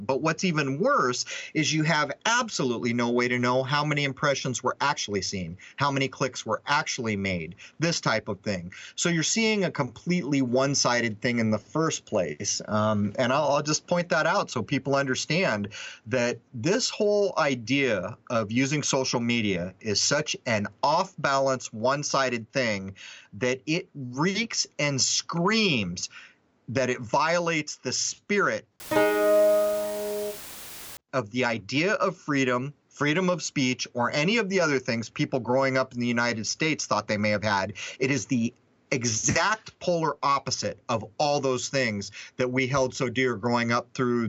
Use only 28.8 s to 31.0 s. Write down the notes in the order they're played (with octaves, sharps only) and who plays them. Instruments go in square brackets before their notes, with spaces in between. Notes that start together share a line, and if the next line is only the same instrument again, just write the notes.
[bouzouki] G#3 D#4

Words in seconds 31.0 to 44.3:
of the idea of freedom, freedom of speech, or any of the other things people growing up in the United States thought they may have had. It is the exact polar opposite of all those things that we held so dear growing up through